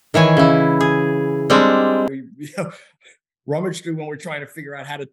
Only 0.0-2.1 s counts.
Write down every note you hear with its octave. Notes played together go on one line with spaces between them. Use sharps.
D#3 E3 C#5 G#5
C#3 E4
G#4
G3 G#3 C4 D4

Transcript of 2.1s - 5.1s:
we you know, rummage through when we're trying to figure out how to